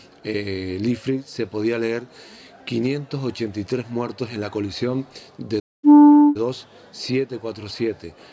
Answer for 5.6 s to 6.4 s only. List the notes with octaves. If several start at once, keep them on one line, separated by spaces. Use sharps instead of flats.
D4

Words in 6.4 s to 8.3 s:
dos 747,